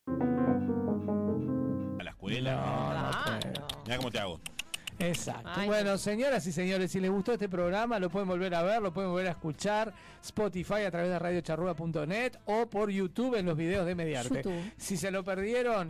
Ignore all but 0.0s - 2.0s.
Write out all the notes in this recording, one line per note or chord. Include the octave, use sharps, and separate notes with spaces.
F2 C#3 E3 C4
B3
C4
G2 D3 B3
A#3
G2 D#3 G#3
G#3
F2 C3 D#3 A3
C4
G2 D#3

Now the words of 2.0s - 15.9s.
a la escuela. No, no Claro. Mira cómo te hago. Exacto. Ay, bueno, señoras y señores, si les gustó este programa, lo pueden volver a ver, lo pueden volver a escuchar Spotify a través de radiocharrúa.net o por YouTube en los videos de Mediarte. YouTube. Si se lo perdieron,